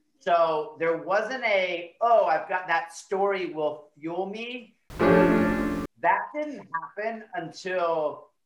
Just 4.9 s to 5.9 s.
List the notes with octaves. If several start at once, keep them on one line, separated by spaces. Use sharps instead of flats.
F3 A3 C#4 D4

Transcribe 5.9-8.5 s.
That didn't happen until,